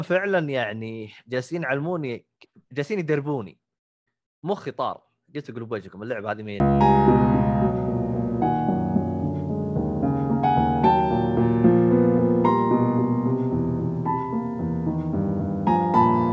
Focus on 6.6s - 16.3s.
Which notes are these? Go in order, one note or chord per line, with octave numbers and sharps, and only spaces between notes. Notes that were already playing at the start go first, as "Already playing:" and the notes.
Already playing: C#2
G3 G#5 A#5
B2
B2
F#3
A#2
A#2
D#3 F#5 G#5
F#2
F#2
D3
G#3
D#2
C#3
A#3
F#5 G#5
D#2
F#3 G5 A5
A#2
A#2
F3
B3
A#2
G3 A#5 C6
B2
B2
C3
E2
E2
C3 A5 B5
A#3
E2
D#3
G2
G2
F3 G#5 A#5
A#2 A5 B5